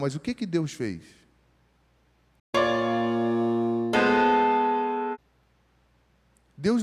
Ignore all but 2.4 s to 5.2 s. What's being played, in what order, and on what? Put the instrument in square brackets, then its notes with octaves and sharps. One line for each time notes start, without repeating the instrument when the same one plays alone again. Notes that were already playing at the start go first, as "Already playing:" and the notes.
[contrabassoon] A#2 [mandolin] F4 [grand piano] C#5 D5
[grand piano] G#3 B3 C5 [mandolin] A4